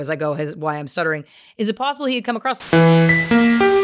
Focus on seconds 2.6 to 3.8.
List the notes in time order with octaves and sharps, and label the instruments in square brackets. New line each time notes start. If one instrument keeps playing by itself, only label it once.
[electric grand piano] E3
B6
A#3
G4